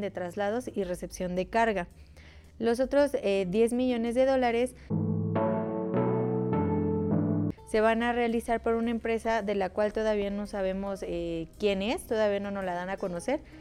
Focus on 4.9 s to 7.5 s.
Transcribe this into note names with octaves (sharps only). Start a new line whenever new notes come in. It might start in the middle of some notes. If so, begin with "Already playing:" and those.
Already playing: G#2 E3 A3
F#3 A3 E4 A4 C#5
B2 F#3 B3 E4 A4
F#2 E3 G#3 D4 A4
G#2 E3 A3 D4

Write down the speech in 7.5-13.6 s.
se van a realizar por una empresa de la cual todavía no sabemos eh, quién es, todavía no nos la dan a conocer.